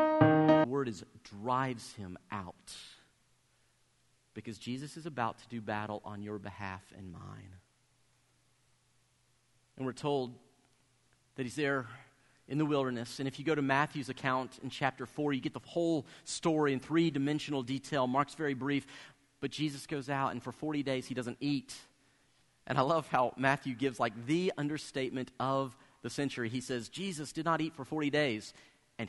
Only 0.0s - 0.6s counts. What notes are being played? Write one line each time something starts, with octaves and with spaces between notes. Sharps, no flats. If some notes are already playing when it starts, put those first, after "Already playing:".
Already playing: D#4
D#3
D#4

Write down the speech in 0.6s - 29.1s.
word is drives him out. Because Jesus is about to do battle on your behalf and mine. And we're told that he's there in the wilderness. And if you go to Matthew's account in chapter 4, you get the whole story in three dimensional detail. Mark's very brief, but Jesus goes out, and for 40 days he doesn't eat. And I love how Matthew gives like the understatement of the century. He says, Jesus did not eat for 40 days, and